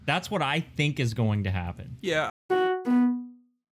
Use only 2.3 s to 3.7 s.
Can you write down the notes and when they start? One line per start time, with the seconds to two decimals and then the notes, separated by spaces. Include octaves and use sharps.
2.50 F#4
2.85 B3